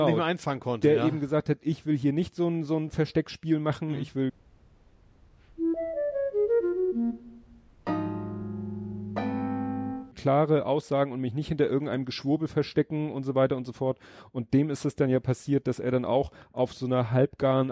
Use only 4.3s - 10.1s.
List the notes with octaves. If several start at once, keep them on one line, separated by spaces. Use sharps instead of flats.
E4
E5
D5
C#5
G#4
A#4
F4
F#4
A#3
G#2 F3 F#3 G#3 D#4
A3 B3 C4 G5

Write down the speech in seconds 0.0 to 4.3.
dann nicht mehr einfangen konnte. der ja. eben gesagt hat, ich will hier nicht so ein, so ein Versteckspiel machen, ich will